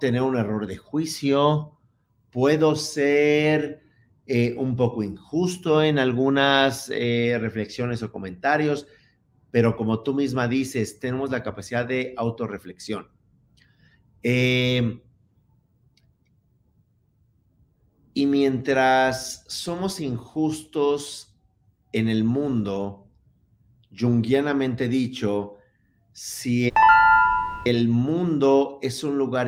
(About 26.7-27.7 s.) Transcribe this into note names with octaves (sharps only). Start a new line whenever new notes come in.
A5
B5
F6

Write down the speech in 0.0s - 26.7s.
tener un error de juicio, puedo ser eh, un poco injusto en algunas eh, reflexiones o comentarios, pero como tú misma dices, tenemos la capacidad de autorreflexión. Eh, y mientras somos injustos en el mundo, junguianamente dicho, si